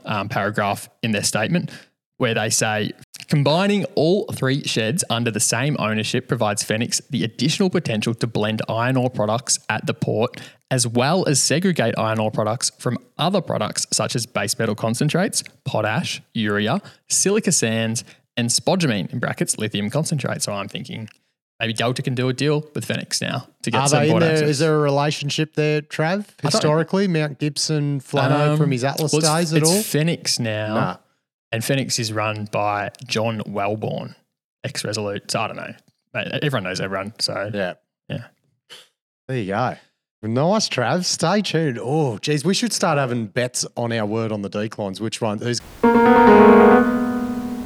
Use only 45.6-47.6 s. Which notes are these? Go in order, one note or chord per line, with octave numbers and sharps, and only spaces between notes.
A#3
A#3
B3
A#3
G#3
A3
A#3
B3
B3